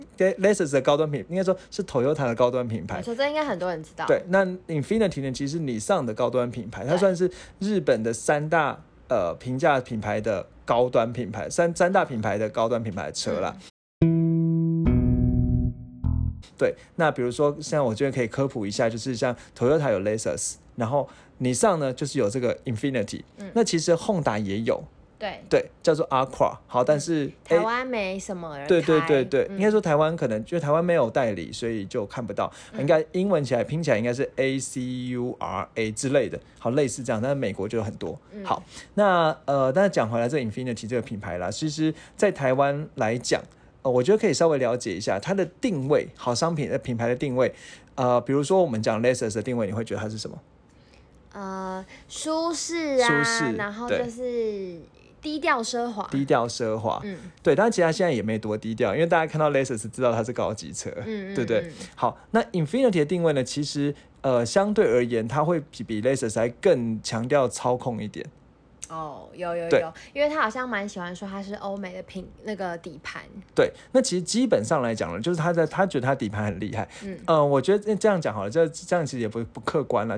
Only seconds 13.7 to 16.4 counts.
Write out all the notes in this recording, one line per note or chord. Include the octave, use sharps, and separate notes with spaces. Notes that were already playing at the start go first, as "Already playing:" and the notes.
E3
D#1 A#1 B2
E1